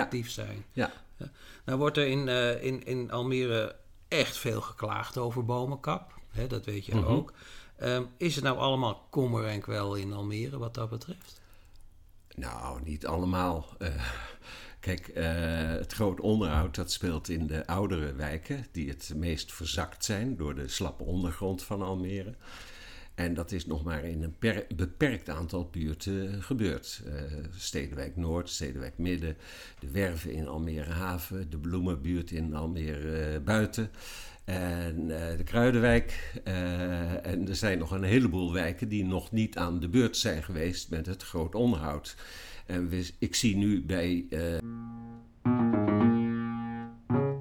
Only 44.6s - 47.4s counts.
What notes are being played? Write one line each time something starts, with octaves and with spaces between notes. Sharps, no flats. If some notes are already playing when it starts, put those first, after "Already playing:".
Already playing: A#2
B2
A#2
G#2
G#2
A#2
B2
C#3